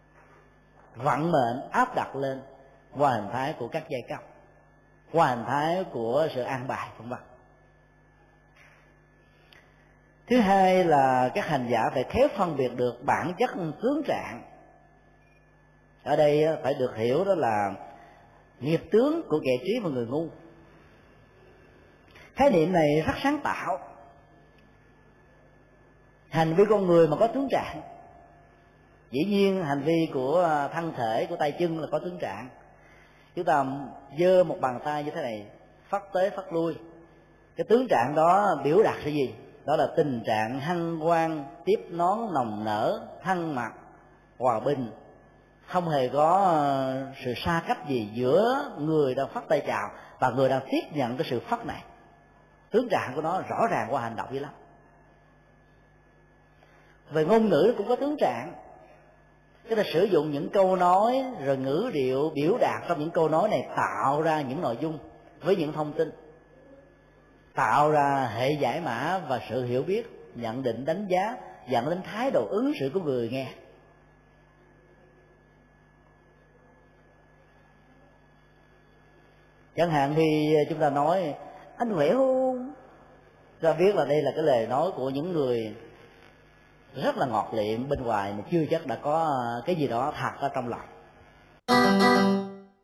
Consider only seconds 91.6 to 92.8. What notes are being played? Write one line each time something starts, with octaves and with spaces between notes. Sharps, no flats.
B3 E4 G4
G3
B3 E4 G4
G3